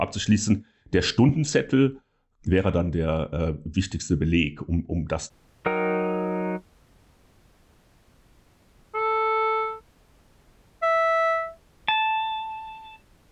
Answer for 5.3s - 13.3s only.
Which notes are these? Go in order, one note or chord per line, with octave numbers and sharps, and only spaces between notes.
F#3 D#4 A#4 G5
A4
E5
A5